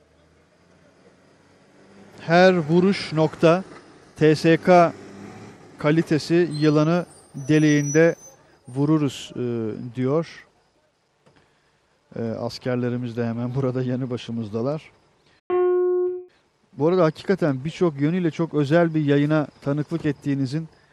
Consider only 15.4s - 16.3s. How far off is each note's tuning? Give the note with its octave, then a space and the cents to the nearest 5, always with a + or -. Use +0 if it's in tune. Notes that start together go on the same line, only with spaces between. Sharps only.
F#4 -45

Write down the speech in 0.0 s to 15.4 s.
Her vuruş nokta TSK kalitesi yılanı deliğinde vururuz e, diyor. E, askerlerimiz de hemen burada yanı başımızdalar.